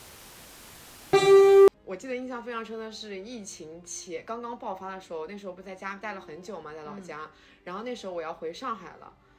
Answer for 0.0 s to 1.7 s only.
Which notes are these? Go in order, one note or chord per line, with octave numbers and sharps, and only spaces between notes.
G4